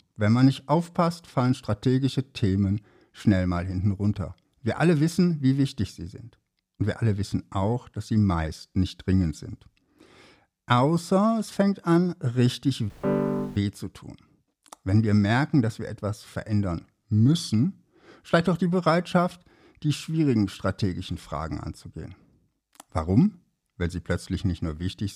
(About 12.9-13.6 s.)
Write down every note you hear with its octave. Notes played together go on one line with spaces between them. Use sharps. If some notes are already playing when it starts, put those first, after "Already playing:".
D3 G3 B3